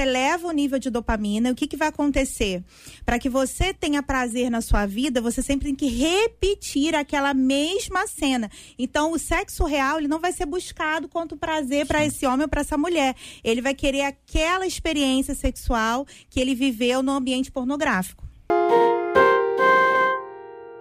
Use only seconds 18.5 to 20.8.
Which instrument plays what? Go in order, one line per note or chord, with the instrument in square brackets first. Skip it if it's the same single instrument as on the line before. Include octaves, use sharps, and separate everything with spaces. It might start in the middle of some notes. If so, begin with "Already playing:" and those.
Already playing: [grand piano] F4 G#4
[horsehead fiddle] A#4
[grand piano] G4 A#4 [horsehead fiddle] C5
[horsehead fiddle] C5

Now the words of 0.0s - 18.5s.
leva o nível de dopamina, o que, que vai acontecer? Para que você tenha prazer na sua vida, você sempre tem que repetir aquela mesma cena. Então o sexo real ele não vai ser buscado quanto prazer para esse homem ou para essa mulher. Ele vai querer aquela experiência sexual que ele viveu no ambiente pornográfico.